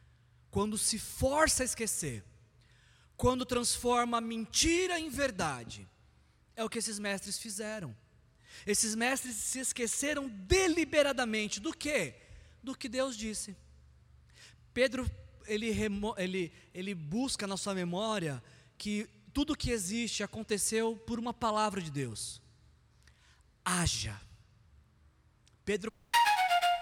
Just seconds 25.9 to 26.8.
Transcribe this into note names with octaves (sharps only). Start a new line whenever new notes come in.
A#5
G#5
F#5
F5
F5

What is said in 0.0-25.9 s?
Quando se força a esquecer, quando transforma a mentira em verdade, é o que esses mestres fizeram. Esses mestres se esqueceram deliberadamente do que? Do que Deus disse. Pedro ele, remo, ele, ele busca na sua memória que tudo que existe aconteceu por uma palavra de Deus. Haja. Pedro